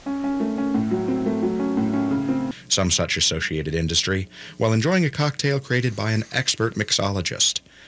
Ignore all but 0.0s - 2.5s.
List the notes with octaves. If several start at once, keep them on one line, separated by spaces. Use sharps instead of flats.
C#4
C#4
A3
C#4
A2
F#3
C4
A3
F#3
C#4
A2
C#4
C#3
C4